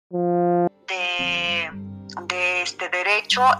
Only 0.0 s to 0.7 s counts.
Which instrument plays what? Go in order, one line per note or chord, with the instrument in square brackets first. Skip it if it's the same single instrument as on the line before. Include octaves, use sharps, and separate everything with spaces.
[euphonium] F3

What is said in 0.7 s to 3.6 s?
de, de, este derecho